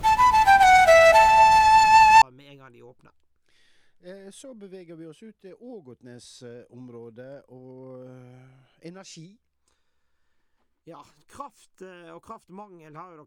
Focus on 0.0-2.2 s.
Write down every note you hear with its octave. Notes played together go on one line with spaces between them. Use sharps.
A5
B5
A5
G5
G5
F#5
E5
A5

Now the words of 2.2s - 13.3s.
med en gang de åpner. Eh, så beveger vi oss ut til Ågotnes-området og eh, energi. Ja, kraft eh, og kraftmangel har jo